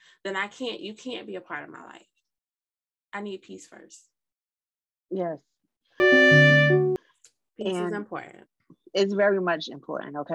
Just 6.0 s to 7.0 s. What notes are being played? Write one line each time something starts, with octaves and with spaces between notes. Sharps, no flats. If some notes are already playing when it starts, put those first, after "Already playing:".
Already playing: F#4 D5
C4
D3
A3
F#4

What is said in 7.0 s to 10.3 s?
Peace and is important. It's very much important, okay?